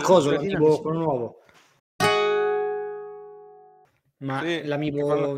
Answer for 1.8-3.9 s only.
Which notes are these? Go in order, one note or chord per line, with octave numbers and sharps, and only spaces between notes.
F#4 G#4 F#5